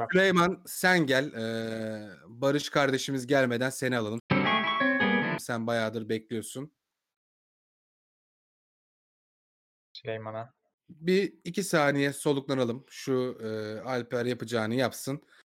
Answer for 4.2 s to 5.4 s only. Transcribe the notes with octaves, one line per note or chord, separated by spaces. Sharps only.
D3 F#3 G3 C4
G#3 A3 G4 G#4 C#6
E4 C#6
C4 C#5
G3 A#3 B3 G#4
D3 D#3 F3 D4 E4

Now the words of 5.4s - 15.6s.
Sen bayağıdır bekliyorsun. Süleyman'a. Bir iki saniye soluklanalım. Şu e, Alper yapacağını yapsın.